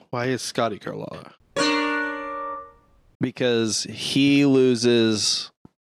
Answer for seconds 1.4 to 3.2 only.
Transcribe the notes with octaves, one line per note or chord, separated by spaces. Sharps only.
D4 A#4 C#5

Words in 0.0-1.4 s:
why is Scotty Carlotta?